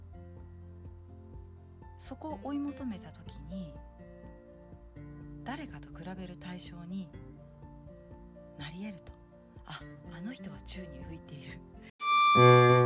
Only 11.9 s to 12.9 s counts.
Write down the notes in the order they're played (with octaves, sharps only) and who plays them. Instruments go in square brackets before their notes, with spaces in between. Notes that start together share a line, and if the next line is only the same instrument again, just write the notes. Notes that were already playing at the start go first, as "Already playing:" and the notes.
[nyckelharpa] D6
[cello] B2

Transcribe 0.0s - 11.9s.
そこを追い求めた時に誰かと比べる対象になり得ると。ああの人は宙に浮いている。